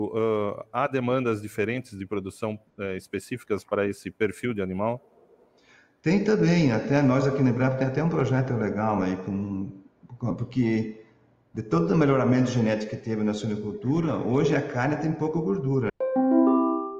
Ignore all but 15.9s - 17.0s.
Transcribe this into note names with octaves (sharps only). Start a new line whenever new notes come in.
C5
C4
E4
G4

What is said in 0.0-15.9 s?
Uh, há demandas diferentes de produção uh, específicas para esse perfil de animal? Tem também, até nós aqui no Embrapa tem até um projeto legal aí, com, com, porque de todo o melhoramento genético que teve na suinocultura, hoje a carne tem pouca gordura,